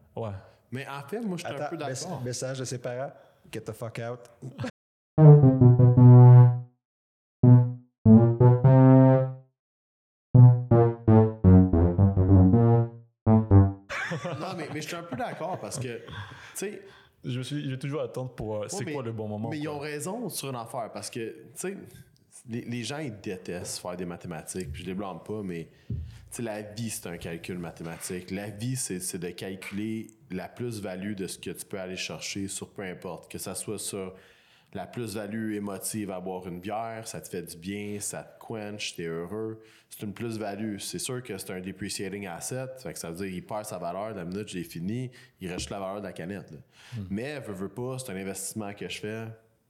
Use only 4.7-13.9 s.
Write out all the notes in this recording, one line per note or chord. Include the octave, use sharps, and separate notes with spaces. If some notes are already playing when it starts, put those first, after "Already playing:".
D#3
D3
C3
B2
B2
B2
B2
A2
A#2
B2
C3
B2
A#2
A2
F#2
E2
F2
G2
F#2
G2
F#2
A#2
A2
G2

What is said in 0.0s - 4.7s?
ouais. Mais en fait, moi, je suis un peu d'accord. message de ses parents. Get the fuck out.